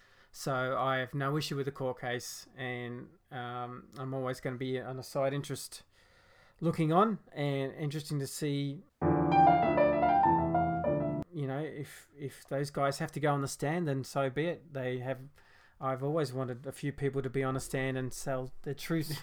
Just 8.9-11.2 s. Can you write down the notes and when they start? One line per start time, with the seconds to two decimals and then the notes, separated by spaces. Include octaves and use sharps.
9.02 E2 D3 F3
9.32 G5
9.47 F5
9.62 D2 D3 F3 E5
9.77 D5
9.93 E5
10.02 F5
10.08 G5
10.23 F1 E2 E3 A5
10.38 E5
10.54 F5
10.84 E1 D2 D3 F3 D5
11.00 E5